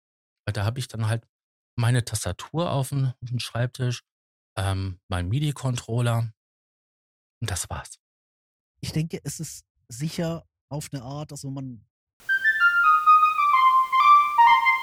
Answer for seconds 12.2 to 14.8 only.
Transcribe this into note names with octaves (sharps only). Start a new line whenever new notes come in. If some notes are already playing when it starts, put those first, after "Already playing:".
G6
A6
F6
D#6
D#6
D#6
D6
C6
C6
D6
A#5
C6
C6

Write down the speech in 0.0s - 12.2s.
Weil da habe ich dann halt meine Tastatur auf dem, auf dem Schreibtisch, ähm, mein MIDI-Controller und das war's. Ich denke, es ist sicher auf eine Art, also man